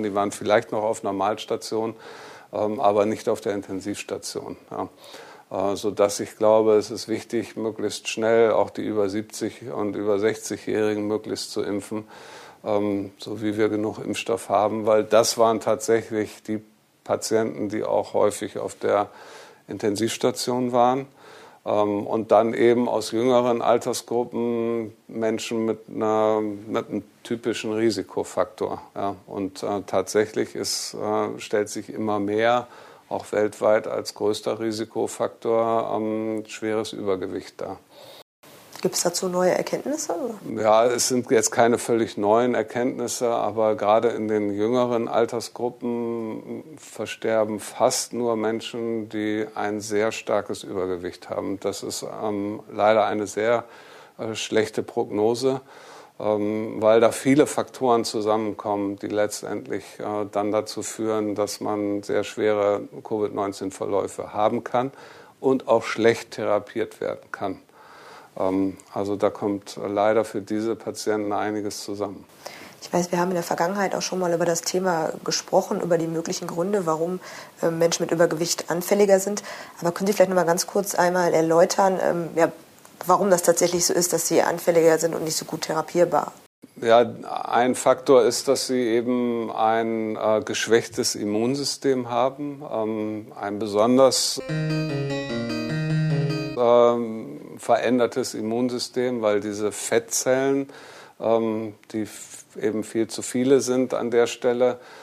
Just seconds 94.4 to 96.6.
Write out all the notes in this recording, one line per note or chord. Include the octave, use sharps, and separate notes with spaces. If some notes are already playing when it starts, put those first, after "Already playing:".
Already playing: C4
D#3
D#4
C#3
C#4
A#2
D#4
D#3
D#3
C#3
D#4